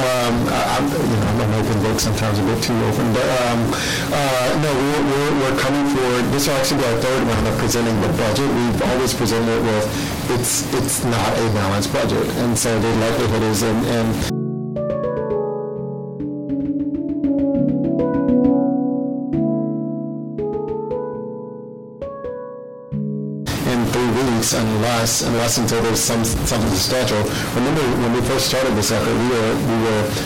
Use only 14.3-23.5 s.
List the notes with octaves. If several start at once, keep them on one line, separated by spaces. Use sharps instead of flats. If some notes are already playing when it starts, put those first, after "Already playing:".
Already playing: C#3 E3 A3 F#4
D5
C#5
B4
A4
G#4
C#3 F#3 A3
D4
C#4
C#4
D4
D4
E4
D4
C#4
C#4
D3 F#3 A3 B3
C#4
E4
B4
C#4
B3
C#4
D3 A3 E4
G#4
A4
A4
B4
B2 F#3 A3
C#5
B4
D3 G#3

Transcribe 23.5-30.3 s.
in three weeks, unless, unless until there's some, something substantial. Remember, when we first started this effort, we were, we were